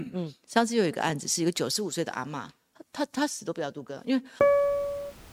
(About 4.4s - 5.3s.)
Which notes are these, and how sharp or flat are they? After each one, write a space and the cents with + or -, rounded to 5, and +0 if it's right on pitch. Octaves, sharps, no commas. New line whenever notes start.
C#5 +45